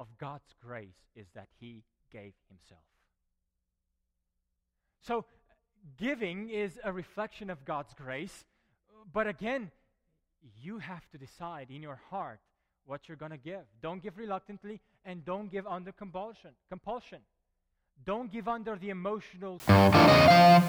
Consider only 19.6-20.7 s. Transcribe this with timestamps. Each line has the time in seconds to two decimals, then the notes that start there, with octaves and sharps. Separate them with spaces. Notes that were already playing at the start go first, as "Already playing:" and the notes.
19.69 G2
19.94 A2 D#3 E3 D4 F4 A4
20.08 E2 C#3 D#5
20.28 F3 F5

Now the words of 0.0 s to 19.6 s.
of God's grace is that He gave Himself. So, giving is a reflection of God's grace, but again, you have to decide in your heart what you're going to give. Don't give reluctantly and don't give under compulsion. Compulsion. Don't give under the emotional